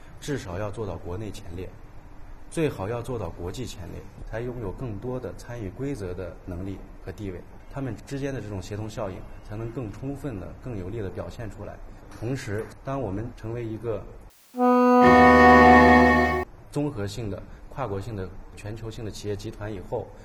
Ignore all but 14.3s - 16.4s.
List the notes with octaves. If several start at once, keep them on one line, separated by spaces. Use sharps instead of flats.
B3
D#2 F#4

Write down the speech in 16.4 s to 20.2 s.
综合性的。”跨国性的、全球性的企业集团以后，